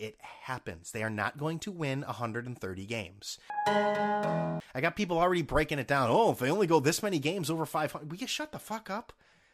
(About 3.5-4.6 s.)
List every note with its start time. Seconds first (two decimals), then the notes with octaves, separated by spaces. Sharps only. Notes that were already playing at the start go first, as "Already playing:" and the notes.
Already playing: G#5
3.66 G#3 B5
3.95 G#3
4.23 E2